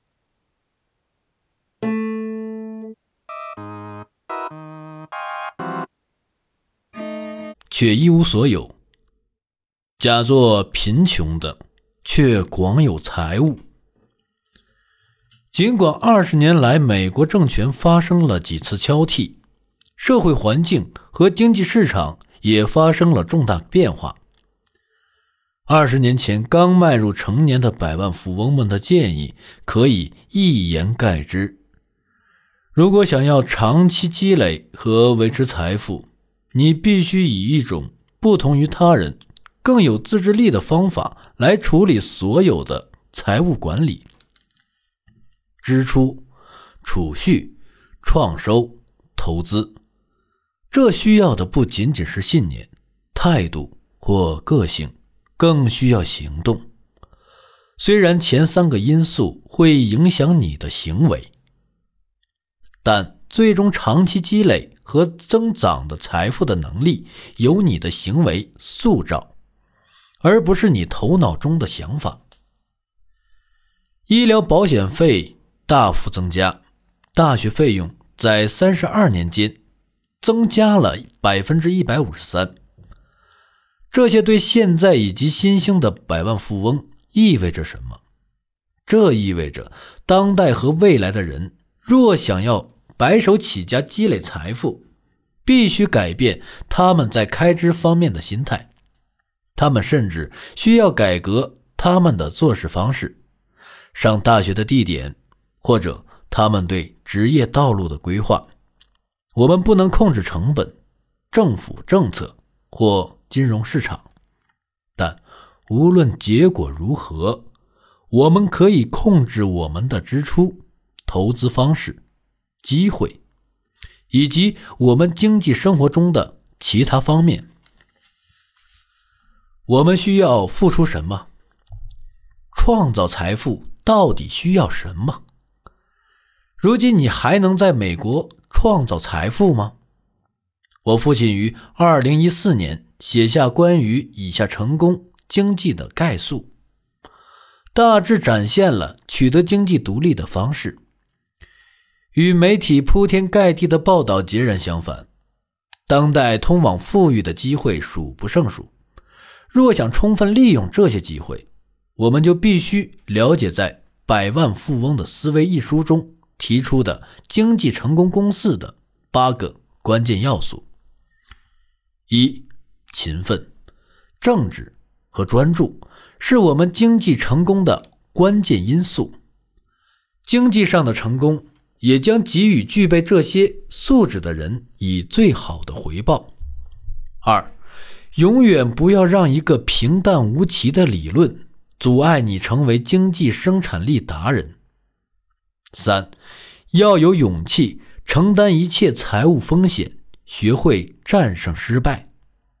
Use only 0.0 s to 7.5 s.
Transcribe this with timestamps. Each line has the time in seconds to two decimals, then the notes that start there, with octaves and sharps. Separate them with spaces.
1.82 A3
3.29 D#5 E5 D6
3.57 G#2 D#4
4.30 E4 F#4 A#4 B4 D#5 E5
4.51 D#3
5.12 D#5 F5 G5 G#5 C6 C#6
5.59 E3 F3 G3 C4 F#4
6.95 A3 D#4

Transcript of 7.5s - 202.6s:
却一无所有；假作贫穷的。却广有财物。尽管二十年来美国政权发生了几次交替，社会环境和经济市场也发生了重大变化。二十年前刚迈入成年的百万富翁们的建议可以一言盖之：如果想要长期积累和维持财富，你必须以一种不同于他人。更有自制力的方法来处理所有的财务管理、支出、储蓄、创收、投资。这需要的不仅仅是信念、态度或个性，更需要行动。虽然前三个因素会影响你的行为，但最终长期积累和增长的财富的能力由你的行为塑造。而不是你头脑中的想法。医疗保险费大幅增加，大学费用在三十二年间增加了百分之一百五十三。这些对现在以及新兴的百万富翁意味着什么？这意味着当代和未来的人若想要白手起家积累财富，必须改变他们在开支方面的心态。他们甚至需要改革他们的做事方式、上大学的地点，或者他们对职业道路的规划。我们不能控制成本、政府政策或金融市场，但无论结果如何，我们可以控制我们的支出、投资方式、机会，以及我们经济生活中的其他方面。我们需要付出什么？创造财富到底需要什么？如今你还能在美国创造财富吗？我父亲于二零一四年写下关于以下成功经济的概述，大致展现了取得经济独立的方式。与媒体铺天盖地的报道截然相反，当代通往富裕的机会数不胜数。若想充分利用这些机会，我们就必须了解在《百万富翁的思维》一书中提出的经济成功公式的八个关键要素：一、勤奋、正直和专注是我们经济成功的关键因素。经济上的成功也将给予具备这些素质的人以最好的回报。二。永远不要让一个平淡无奇的理论阻碍你成为经济生产力达人。三，要有勇气承担一切财务风险，学会战胜失败。